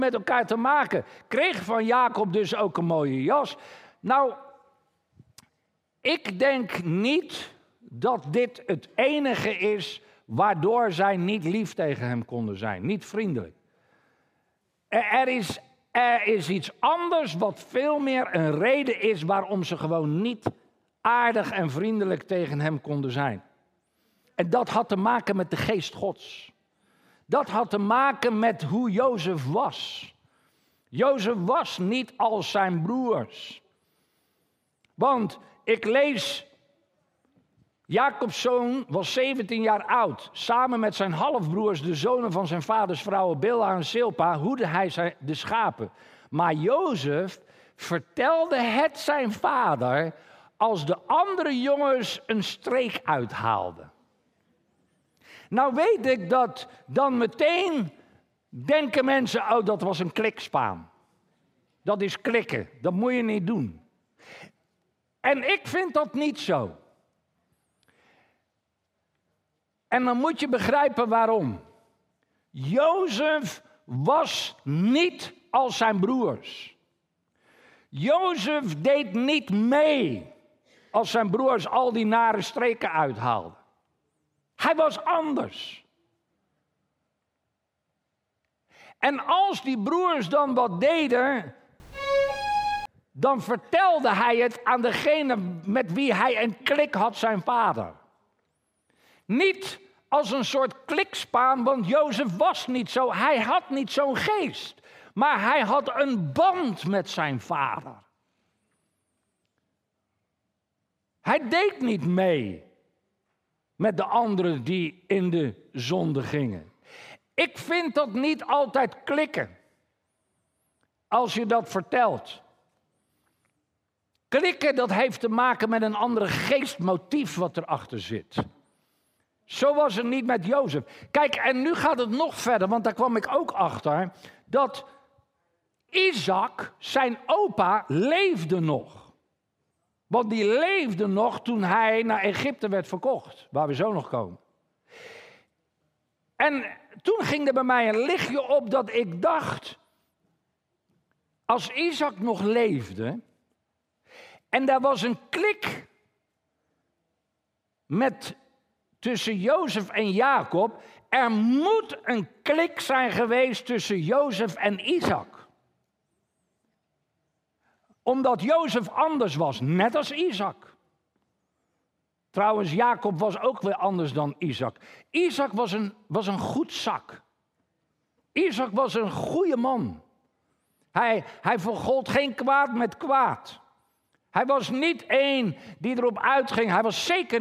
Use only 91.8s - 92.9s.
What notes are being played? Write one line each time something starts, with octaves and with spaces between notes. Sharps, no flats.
C#5
G#5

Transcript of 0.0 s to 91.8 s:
met elkaar te maken. Kreeg van Jacob dus ook een mooie jas. Nou, ik denk niet dat dit het enige is waardoor zij niet lief tegen hem konden zijn. Niet vriendelijk. Er is, er is iets anders wat veel meer een reden is waarom ze gewoon niet aardig en vriendelijk tegen hem konden zijn. En dat had te maken met de geest Gods. Dat had te maken met hoe Jozef was. Jozef was niet als zijn broers. Want ik lees, Jacobs zoon was 17 jaar oud. Samen met zijn halfbroers, de zonen van zijn vaders vrouwen Bilha en Silpa, hoede hij de schapen. Maar Jozef vertelde het zijn vader als de andere jongens een streek uithaalden. Nou weet ik dat dan meteen denken mensen, oh dat was een klikspaan. Dat is klikken, dat moet je niet doen. En ik vind dat niet zo. En dan moet je begrijpen waarom. Jozef was niet als zijn broers. Jozef deed niet mee als zijn broers al die nare streken uithaalden. Hij was anders. En als die broers dan wat deden,